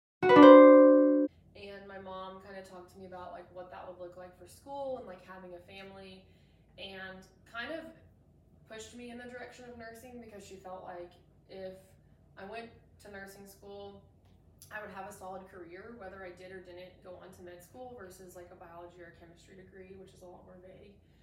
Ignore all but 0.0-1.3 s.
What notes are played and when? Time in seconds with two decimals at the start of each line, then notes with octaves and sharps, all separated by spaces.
0.22 F#4
0.29 B4
0.36 D4
0.42 C5